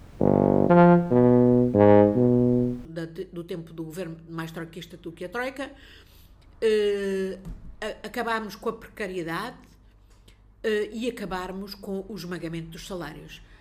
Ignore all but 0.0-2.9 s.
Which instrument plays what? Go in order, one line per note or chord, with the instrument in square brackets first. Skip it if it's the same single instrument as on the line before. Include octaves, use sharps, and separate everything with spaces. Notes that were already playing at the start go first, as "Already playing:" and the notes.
[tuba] G1
F3
B2
G#2
B2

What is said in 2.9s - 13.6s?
do tempo do governo mais troquista do que a Troika, eh, acabarmos com a precariedade eh, e acabarmos com o esmagamento dos salários.